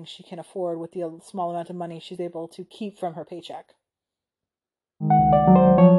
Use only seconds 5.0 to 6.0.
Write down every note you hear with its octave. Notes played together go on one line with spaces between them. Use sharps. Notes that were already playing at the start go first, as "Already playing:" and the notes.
Already playing: D#3 G#3
F#5
C#2
D5
F#3
C5
F3 C#5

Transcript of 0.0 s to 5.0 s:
she can afford with the small amount of money she's able to keep from her paycheck.